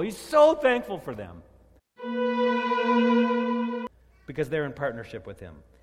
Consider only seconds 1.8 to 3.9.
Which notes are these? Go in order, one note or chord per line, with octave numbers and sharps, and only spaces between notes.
A#3 B4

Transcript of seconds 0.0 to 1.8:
He's so thankful for them